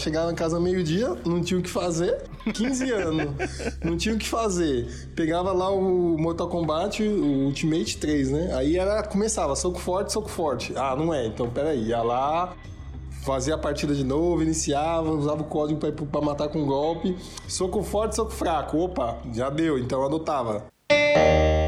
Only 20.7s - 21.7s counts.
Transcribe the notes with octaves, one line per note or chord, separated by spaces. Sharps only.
D4
D#2